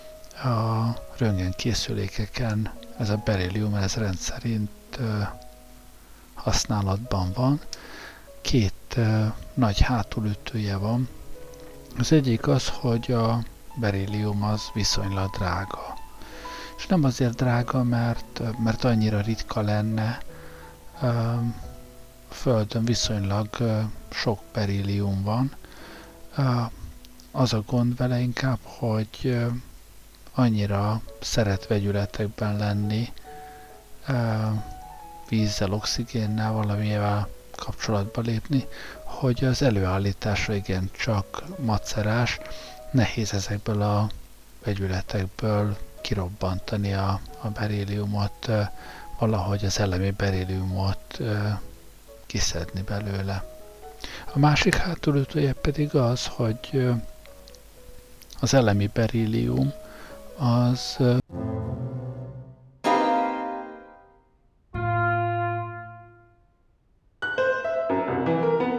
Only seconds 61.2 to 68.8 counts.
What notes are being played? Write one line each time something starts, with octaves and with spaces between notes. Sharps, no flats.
F2 A2
B1 C3
A#3 C4 D#4 G4 B4 F5
A2 F4
F#6
C5
E5
F#2
C2
E3
A#4
B3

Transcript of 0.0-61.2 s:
a röntgen készülékeken ez a berillium ez rendszerint használatban van. Két nagy hátulütője van, az egyik az, hogy a berillium az viszonylag drága. És nem azért drága, mert, mert annyira ritka lenne, a Földön viszonylag sok berillium van. Az a gond vele inkább, hogy annyira szeret vegyületekben lenni, vízzel, oxigénnel, valamivel kapcsolatba lépni, hogy az előállítása igen csak macerás, nehéz ezekből a vegyületekből kirobbantani a, a berilliumot, valahogy az elemi berilliumot kiszedni belőle. A másik hátulütője pedig az, hogy az elemi berillium az